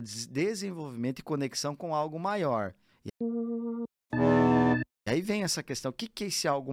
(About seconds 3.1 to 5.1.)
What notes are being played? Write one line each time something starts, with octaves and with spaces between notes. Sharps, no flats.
A#3
E2 B2 D#4 A5